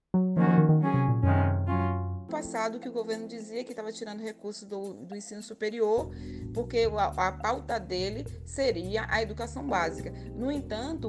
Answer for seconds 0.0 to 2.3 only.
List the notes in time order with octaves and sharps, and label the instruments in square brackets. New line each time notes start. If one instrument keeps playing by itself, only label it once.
[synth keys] F#3
[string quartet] D#3 A#3 C#4 F#4 [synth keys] F3
[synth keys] F3
D#3
D#3
[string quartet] F#3 C#4 G#4
[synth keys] C3
A#2
[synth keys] F#2 [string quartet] C3 D#3 G#3 C#4
[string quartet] F#3 C#4 F4